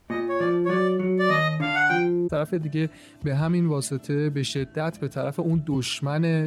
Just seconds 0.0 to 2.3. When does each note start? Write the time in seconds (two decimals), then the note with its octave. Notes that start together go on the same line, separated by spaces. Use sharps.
0.10 A#2 D#5
0.29 C#5
0.40 F3 D5
0.65 C#5
0.69 F#3 D5
0.99 F#3
1.19 D5
1.29 D#2 D#5
1.60 D3 F5
1.75 F#5
1.89 F3 G5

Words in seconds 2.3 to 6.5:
طرف دیگه به همین واسطه به شدت به طرف اون دشمن